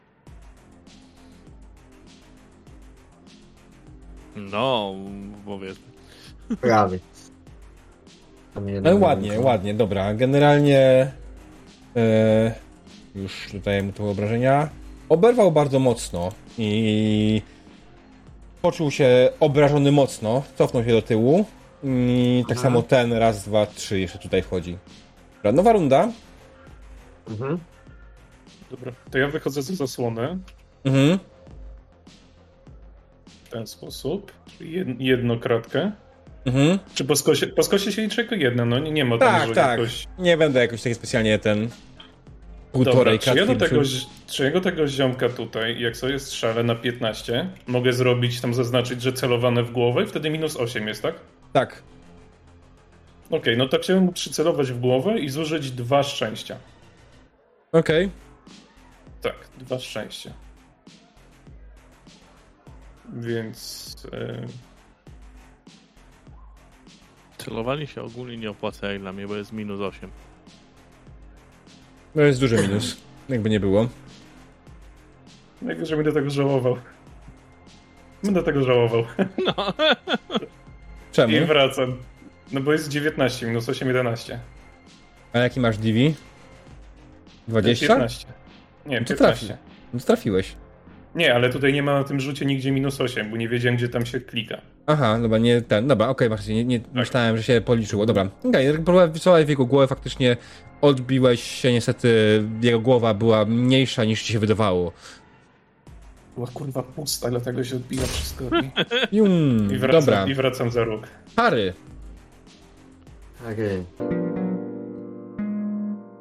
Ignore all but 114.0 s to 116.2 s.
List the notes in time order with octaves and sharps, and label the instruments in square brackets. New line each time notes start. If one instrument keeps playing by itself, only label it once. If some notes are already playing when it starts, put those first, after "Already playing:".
Already playing: [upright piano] A#2 G3 B3 D4
[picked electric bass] F3
F#3
G#3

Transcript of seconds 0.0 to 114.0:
No, powiedzmy. Prawie. No ładnie, ładnie, dobra. Generalnie e, już tutaj mu tu obrażenia. Oberwał bardzo mocno i poczuł się obrażony mocno. Cofnął się do tyłu. I tak Aha. samo ten, raz, dwa, trzy jeszcze tutaj wchodzi. Dobra, nowa runda. Mhm. Dobra, to ja wychodzę ze zasłony Mhm. w ten sposób. Czyli jed, jedną kratkę. Mhm. Czy po skosie, po skosie się liczy jako jedna? No nie, nie ma tam, Tak, że tak. jakoś... Nie będę jakoś taki specjalnie ten Dobra, półtorej czy ja, do tego, czy ja do tego ziomka tutaj, jak sobie strzelę na 15, mogę zrobić, tam zaznaczyć, że celowane w głowę i wtedy minus 8 jest, tak? Tak. Okej, no to chciałem mu przycelować w głowę i zużyć dwa szczęścia. Okej. Tak, dwa szczęścia. Więc... e, Celowanie się ogólnie nie opłaca jak dla mnie, bo jest minus 8. To jest duży minus. Jakby nie było. Najgorzej będę tego żałował. Będę tego żałował. Czemu? I wracam. No bo jest 19 minus 8, 11. A jaki masz DV? 20? 15. Nie, No to 15. trafi. No to trafiłeś. Nie, ale tutaj nie ma na tym rzucie nigdzie minus 8, bo nie wiedziałem, gdzie tam się klika. Aha, dobra, nie ten. Dobra, okej, masz rację, nie, nie Tak. myślałem, że się policzyło. Dobra, okej, okay, próbowałem wycelować w jego głowę, faktycznie odbiłeś się, niestety jego głowa była mniejsza niż ci się wydawało. Była kurwa pusta, dlatego się odbija wszystko. Jum, I wracam, dobra. i wracam za róg. Pary. Okej.